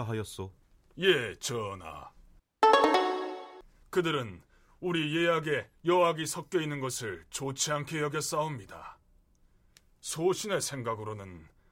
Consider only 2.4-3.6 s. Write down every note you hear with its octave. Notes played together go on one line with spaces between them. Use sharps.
A4
C#5
D#4
F#4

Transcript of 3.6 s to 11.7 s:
그들은 우리 예약에 여악이 섞여 있는 것을 좋지 않게 여겼사옵니다. 소신의 생각으로는